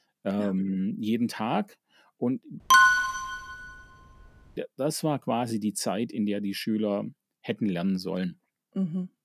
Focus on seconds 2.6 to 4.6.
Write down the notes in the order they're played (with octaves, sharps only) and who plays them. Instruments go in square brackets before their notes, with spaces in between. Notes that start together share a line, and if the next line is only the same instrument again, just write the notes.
[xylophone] C6 F#6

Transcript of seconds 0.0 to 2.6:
ähm, ja. jeden Tag. Und